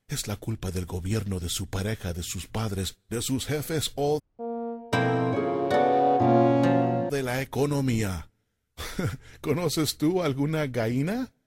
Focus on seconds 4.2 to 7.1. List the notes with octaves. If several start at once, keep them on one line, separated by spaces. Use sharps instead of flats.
A#3
B2 F3 A#3 C4 E4 A4 G5
C#3 F4 G#4 A#4 C#5
B3 F#4 A4 D5
B2 A#3 C#4 F4
F3 F#3